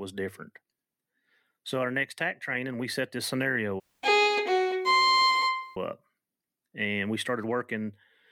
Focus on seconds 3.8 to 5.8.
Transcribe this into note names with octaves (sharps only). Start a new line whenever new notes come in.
G#4
F#4
C6